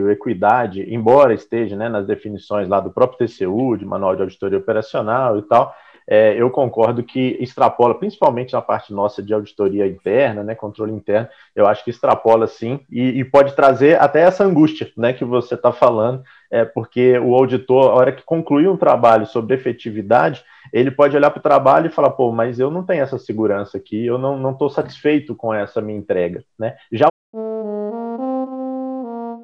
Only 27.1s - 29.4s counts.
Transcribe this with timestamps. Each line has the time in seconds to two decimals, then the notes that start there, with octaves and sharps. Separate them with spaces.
27.34 A3
27.63 G#3
27.91 A#3
28.18 C4
28.47 C4
29.03 A#3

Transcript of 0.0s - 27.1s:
e o equidade, embora esteja né, nas definições lá do próprio TCU, de Manual de Auditoria Operacional e tal, é, eu concordo que extrapola, principalmente na parte nossa de auditoria interna, né, controle interno, eu acho que extrapola sim, e, e pode trazer até essa angústia né, que você está falando, é, porque o auditor, a hora que concluir um trabalho sobre efetividade, ele pode olhar para o trabalho e falar, pô, mas eu não tenho essa segurança aqui, eu não estou satisfeito com essa minha entrega. Né? Já